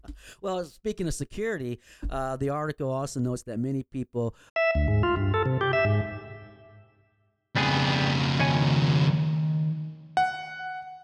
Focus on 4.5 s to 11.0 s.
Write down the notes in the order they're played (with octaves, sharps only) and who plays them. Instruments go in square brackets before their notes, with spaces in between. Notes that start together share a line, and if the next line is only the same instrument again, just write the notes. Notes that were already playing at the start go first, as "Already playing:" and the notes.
[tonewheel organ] E5
D2
G#2
F4
G2
A4
C3
G4
E5
G#2
[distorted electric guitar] F2 C#3 [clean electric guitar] G3 B3 G#4
[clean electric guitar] D#3 C#5 G#5
[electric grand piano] F#5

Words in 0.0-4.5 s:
Well, speaking of security, uh, the article also notes that many people